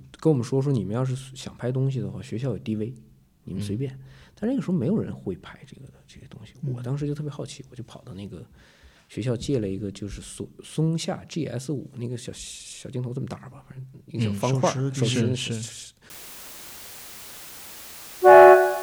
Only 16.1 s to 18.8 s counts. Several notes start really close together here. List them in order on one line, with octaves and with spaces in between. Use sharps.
F#4 D5 G#5 E5